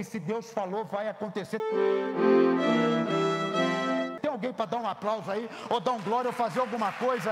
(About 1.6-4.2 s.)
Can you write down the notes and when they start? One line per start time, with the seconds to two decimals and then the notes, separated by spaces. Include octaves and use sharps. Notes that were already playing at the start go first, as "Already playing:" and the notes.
Already playing: A4
1.69 G3 C4
2.14 F3 A3 C4 G4
2.60 E3 A#3 D4 E5
3.05 E3 G3 D4 E5
3.52 F3 C4 E5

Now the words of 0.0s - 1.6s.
se Deus falou, vai acontecer.